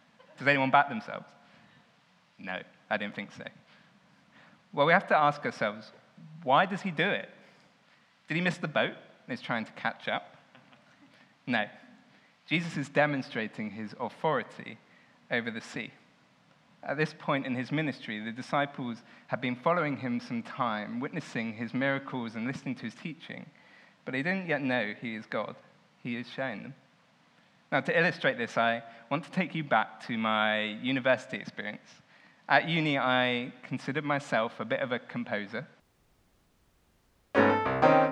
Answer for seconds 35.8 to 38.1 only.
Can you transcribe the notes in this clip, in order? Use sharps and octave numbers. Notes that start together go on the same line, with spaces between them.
G#2 A3 B3 C#4
A4
C2
D#3 C4 C#4 D#4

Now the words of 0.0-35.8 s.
Does anyone bat themselves? No, I didn't think so. Well, we have to ask ourselves why does he do it? Did he miss the boat? And is trying to catch up. No. Jesus is demonstrating his authority over the sea. At this point in his ministry, the disciples had been following him some time, witnessing his miracles and listening to his teaching, but they didn't yet know he is God. He is shown them. Now, to illustrate this, I want to take you back to my university experience. At uni, I considered myself a bit of a composer,